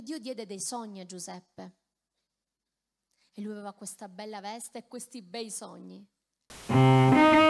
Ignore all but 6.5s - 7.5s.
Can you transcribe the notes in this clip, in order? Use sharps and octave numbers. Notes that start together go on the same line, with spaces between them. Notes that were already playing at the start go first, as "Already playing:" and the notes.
C3
D#4